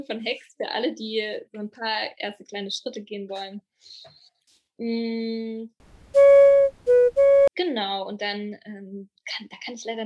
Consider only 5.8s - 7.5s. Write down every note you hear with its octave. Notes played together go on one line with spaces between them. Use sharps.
C#5
B4
C#5